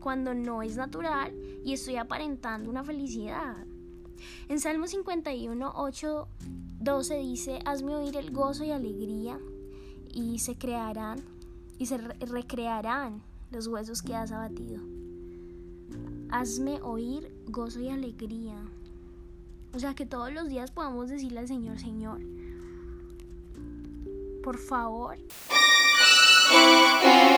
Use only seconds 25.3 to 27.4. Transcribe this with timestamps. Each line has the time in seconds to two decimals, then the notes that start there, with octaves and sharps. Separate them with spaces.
25.51 D6 A#6
25.98 E6 F#6
26.50 C4 E4 C#6 D6 F#6
27.01 C4 C#4 F4 F#4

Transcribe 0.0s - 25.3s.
cuando no es natural y estoy aparentando una felicidad. En Salmo 51, 8, 12 dice, hazme oír el gozo y alegría y se crearán y se recrearán los huesos que has abatido. Hazme oír gozo y alegría. O sea, que todos los días podamos decirle al Señor, Señor, por favor,